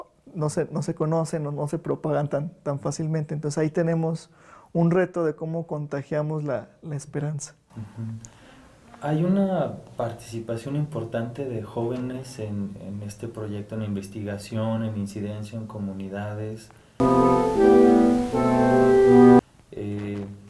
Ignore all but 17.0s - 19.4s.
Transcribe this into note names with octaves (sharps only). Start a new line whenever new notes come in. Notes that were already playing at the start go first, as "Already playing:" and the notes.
Already playing: C3 F3 B3
A4
A2 G3 B3 G4
B2 A3 C4 A4
G4
B2 B3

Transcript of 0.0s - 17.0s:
no se, no se conocen o no se propagan tan, tan fácilmente. Entonces ahí tenemos un reto de cómo contagiamos la, la esperanza. Hay una participación importante de jóvenes en, este proyecto, en investigación, en incidencia, en comunidades.